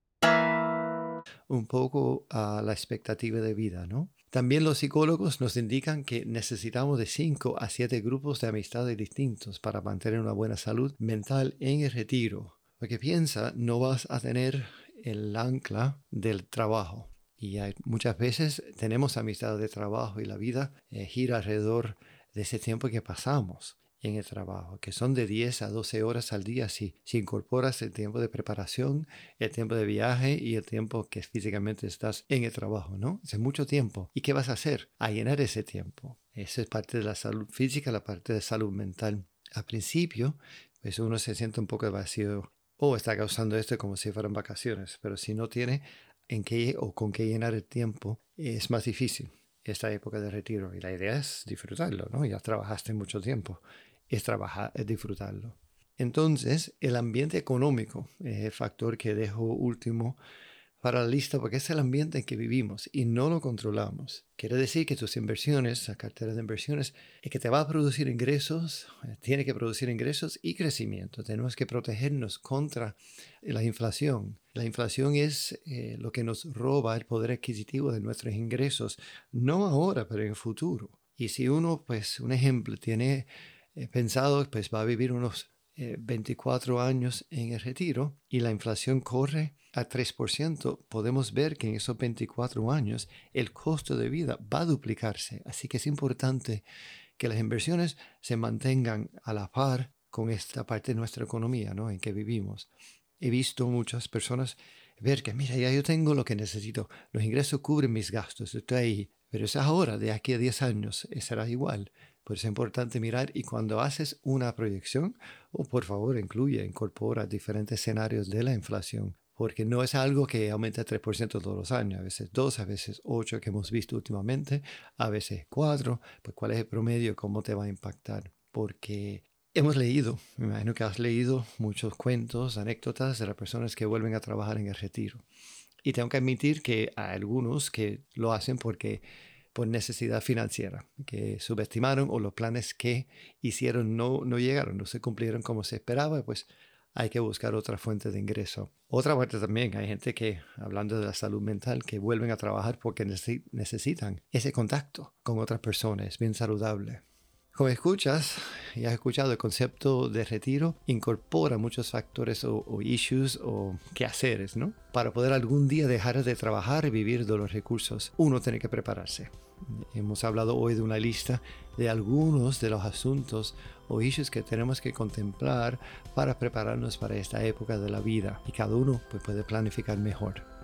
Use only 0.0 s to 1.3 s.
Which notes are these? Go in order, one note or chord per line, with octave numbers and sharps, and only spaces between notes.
E3 A#3 B4 E5 G#5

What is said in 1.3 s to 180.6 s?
un poco a la expectativa de vida, ¿no? También los psicólogos nos indican que necesitamos de 5 a 7 grupos de amistades distintos para mantener una buena salud mental en el retiro. Porque piensa, no vas a tener el ancla del trabajo. Y muchas veces tenemos amistades de trabajo y la vida eh, gira alrededor de ese tiempo que pasamos en el trabajo, que son de 10 a 12 horas al día si, si incorporas el tiempo de preparación, el tiempo de viaje y el tiempo que físicamente estás en el trabajo, ¿no? Es mucho tiempo. ¿Y qué vas a hacer? A llenar ese tiempo. Esa es parte de la salud física, la parte de salud mental. Al principio, pues uno se siente un poco vacío o está causando esto como si fueran vacaciones, pero si no tiene en qué o con qué llenar el tiempo, es más difícil esta época de retiro. Y la idea es disfrutarlo, ¿no? Ya trabajaste mucho tiempo es trabajar, es disfrutarlo. Entonces, el ambiente económico es el factor que dejo último para la lista porque es el ambiente en que vivimos y no lo controlamos. Quiere decir que tus inversiones, la cartera de inversiones, es que te va a producir ingresos, eh, tiene que producir ingresos y crecimiento. Tenemos que protegernos contra la inflación. La inflación es eh, lo que nos roba el poder adquisitivo de nuestros ingresos, no ahora, pero en el futuro. Y si uno, pues, un ejemplo, tiene He pensado, pues va a vivir unos 24 eh, años en el retiro y la inflación corre a 3%, podemos ver que en esos 24 años el costo de vida va a duplicarse. Así que es importante que las inversiones se mantengan a la par con esta parte de nuestra economía ¿no? en que vivimos. He visto muchas personas ver que, mira, ya yo tengo lo que necesito, los ingresos cubren mis gastos, estoy ahí, pero es ahora, de aquí a 10 años, será igual. Pues es importante mirar y cuando haces una proyección, o por favor incluye, incorpora diferentes escenarios de la inflación, porque no es algo que aumenta 3% todos los años, a veces 2, a veces 8 que hemos visto últimamente, a veces 4, pues cuál es el promedio, cómo te va a impactar, porque hemos leído, me imagino que has leído muchos cuentos, anécdotas de las personas que vuelven a trabajar en el retiro. Y tengo que admitir que hay algunos que lo hacen porque por necesidad financiera, que subestimaron o los planes que hicieron no, no llegaron, no se cumplieron como se esperaba, pues hay que buscar otra fuente de ingreso. Otra parte también, hay gente que, hablando de la salud mental, que vuelven a trabajar porque necesitan ese contacto con otras personas, bien saludable. Como escuchas y has escuchado, el concepto de retiro incorpora muchos factores o, issues o quehaceres, ¿no? Para poder algún día dejar de trabajar y vivir de los recursos, uno tiene que prepararse. Hemos hablado hoy de una lista de algunos de los asuntos o issues que tenemos que contemplar para prepararnos para esta época de la vida y cada uno pues, puede planificar mejor.